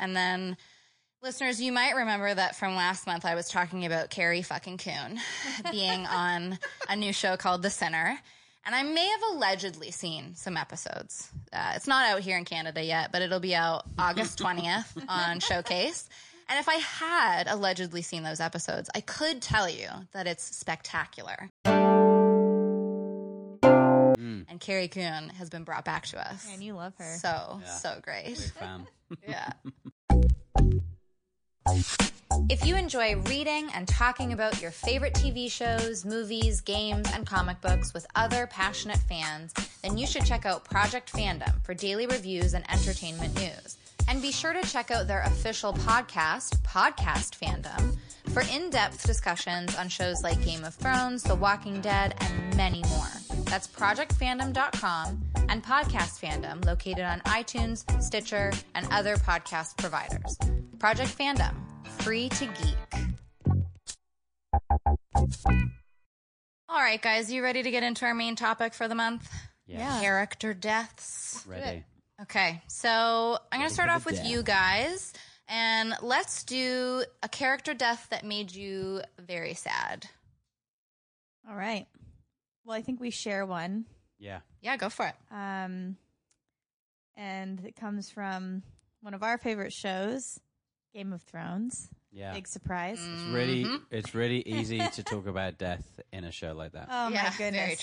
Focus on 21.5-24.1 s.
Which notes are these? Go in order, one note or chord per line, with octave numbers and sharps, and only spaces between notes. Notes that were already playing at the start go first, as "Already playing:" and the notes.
G3 A3 D4
C3 D4 F4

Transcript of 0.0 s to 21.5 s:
And then, listeners, you might remember that from last month I was talking about Carrie fucking Coon being on a new show called The Sinner. And I may have allegedly seen some episodes. Uh, it's not out here in Canada yet, but it'll be out August 20th on Showcase. And if I had allegedly seen those episodes, I could tell you that it's spectacular.